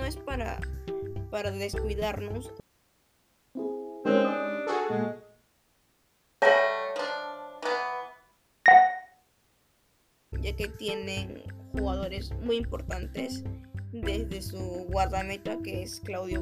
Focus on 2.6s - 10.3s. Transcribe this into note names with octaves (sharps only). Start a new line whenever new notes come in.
C4 E4 G#4
G#3 C4 C#4 D#4 G4 A#4 C5 C#5
D4 D#6
F#4 G#4 A4
A#2 G#3
G3 A3 C#5 E5 F#5 A5
F3 D4
E3 B3
F#5 A#6